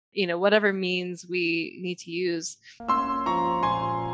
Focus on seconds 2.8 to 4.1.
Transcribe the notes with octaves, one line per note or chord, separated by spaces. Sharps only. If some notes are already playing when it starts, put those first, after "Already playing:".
Already playing: A#3
C#4 C6 E6
F3 A#5 C#6
A#2 G#5 C6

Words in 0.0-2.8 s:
you know, whatever means we need to use,